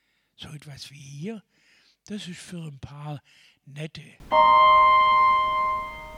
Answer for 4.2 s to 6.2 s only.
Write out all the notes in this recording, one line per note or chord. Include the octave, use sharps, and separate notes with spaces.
D#5 A#5 C6 C#6